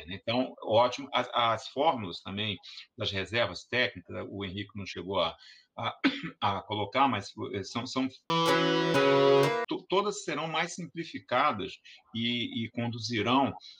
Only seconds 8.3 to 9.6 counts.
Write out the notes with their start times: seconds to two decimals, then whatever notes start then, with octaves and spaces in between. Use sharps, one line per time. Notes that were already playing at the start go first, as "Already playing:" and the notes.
Already playing: E3
8.46 F#3 C#4 E4 B4
8.94 C#3 F#3 C#4 G#4 B4
9.43 A#3 E4 B4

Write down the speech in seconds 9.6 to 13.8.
todas serão mais simplificadas e, e conduzirão